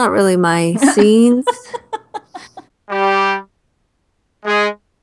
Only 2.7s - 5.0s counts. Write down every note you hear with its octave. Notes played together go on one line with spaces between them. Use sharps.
G3 G4
G#3 G#4